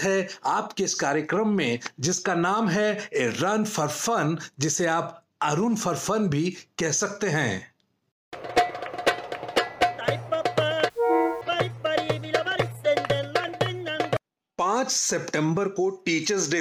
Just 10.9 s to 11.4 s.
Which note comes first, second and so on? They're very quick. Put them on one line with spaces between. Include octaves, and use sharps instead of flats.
A#4 F#5 F4 E4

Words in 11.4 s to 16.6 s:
पाँच सितंबर को टीचर्स डे